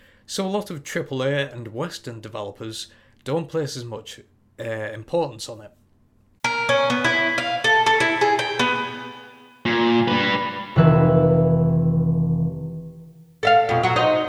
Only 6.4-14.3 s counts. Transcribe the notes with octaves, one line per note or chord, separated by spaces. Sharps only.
A#4
C#4
B3
E4
F5
A4
A4
E4
G#4
G5
B3
A#2
G3 B4
F1 D#3 E3 B4 E5 G#5
A4 E5 F5
F2 B2
F#3 F#4
D#4 C5 D#5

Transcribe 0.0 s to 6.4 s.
so a lot of AAA and Western developers don't place as much uh, importance on it.